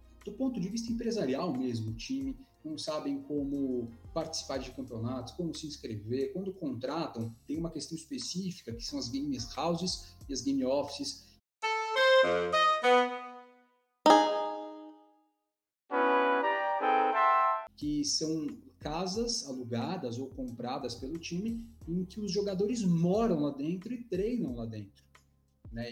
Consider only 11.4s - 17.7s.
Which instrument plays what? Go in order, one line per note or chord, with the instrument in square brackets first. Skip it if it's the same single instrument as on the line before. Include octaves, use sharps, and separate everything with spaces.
[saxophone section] A4
C5
F2
D#5
B3
[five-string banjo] D#4 G#4
[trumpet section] B3 C#4 D4 E4 F#4 B4
G4 D5 A#5
C4 D#4 G#4 A4 B4 G5
E5 F#5 G5 A5 C6